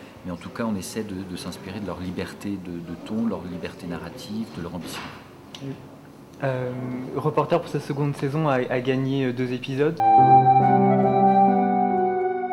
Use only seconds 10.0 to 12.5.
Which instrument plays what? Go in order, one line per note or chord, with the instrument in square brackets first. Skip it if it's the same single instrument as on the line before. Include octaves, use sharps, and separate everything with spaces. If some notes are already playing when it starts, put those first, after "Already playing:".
Already playing: [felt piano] A2 [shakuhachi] G5
[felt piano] C3
[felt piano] G3 [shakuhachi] F#5
[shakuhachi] F#5
E5
F#5
[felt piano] G3 [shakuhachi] G5
[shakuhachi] G5
[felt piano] B3 [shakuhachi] F#5
[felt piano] F#4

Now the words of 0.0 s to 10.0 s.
mais en tout cas on essaie de, de s'inspirer de leur liberté de, de ton, leur liberté narrative, de leur ambition. Euh, Reporter, pour sa seconde saison, a, a gagné deux épisodes.